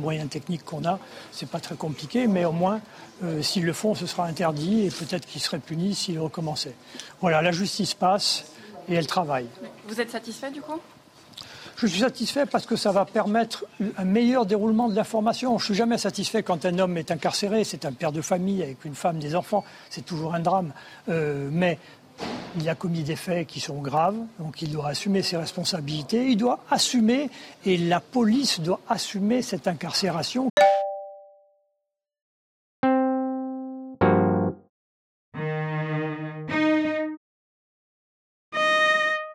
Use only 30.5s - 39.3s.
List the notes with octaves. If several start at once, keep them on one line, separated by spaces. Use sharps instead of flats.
D5 G5
C4
G2 F3 A#3 F#4
D#3
D#4
D#5 A#6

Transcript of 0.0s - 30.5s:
moyens techniques qu'on a, c'est pas très compliqué, mais au moins, euh, s'ils le font, ce sera interdit et peut-être qu'ils seraient punis s'ils recommençaient. Voilà, la justice passe et elle travaille. Vous êtes satisfait du coup? Je suis satisfait parce que ça va permettre un meilleur déroulement de l'information. Je suis jamais satisfait quand un homme est incarcéré. C'est un père de famille avec une femme, des enfants. C'est toujours un drame. Euh, mais il a commis des faits qui sont graves, donc il doit assumer ses responsabilités. Il doit assumer, et la police doit assumer cette incarcération